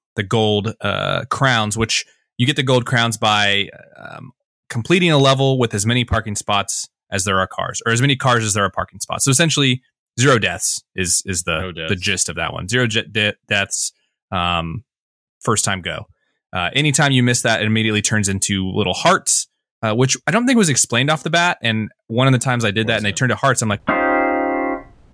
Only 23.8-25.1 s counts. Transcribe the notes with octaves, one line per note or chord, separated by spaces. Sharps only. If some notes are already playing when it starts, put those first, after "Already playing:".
C#4 D#4 F4 G4 C5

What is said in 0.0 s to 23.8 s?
the gold uh, crowns, which you get the gold crowns by um, completing a level with as many parking spots as there are cars, or as many cars as there are parking spots. So essentially, zero deaths is is the No the gist of that one. Zero de- deaths, um, first time go. Uh, anytime you miss that, it immediately turns into little hearts, uh, which I don't think was explained off the bat. And one of the times I did that and they turned to hearts, I'm like,